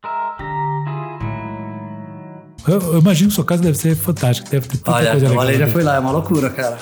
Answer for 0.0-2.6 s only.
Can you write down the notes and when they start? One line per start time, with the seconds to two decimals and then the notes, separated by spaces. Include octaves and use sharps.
0.04 G#3 A#4 E5
0.39 D3 G4 A#5
0.87 E4 F4 G#4
1.20 A2 D#3 F#3 G#3 E4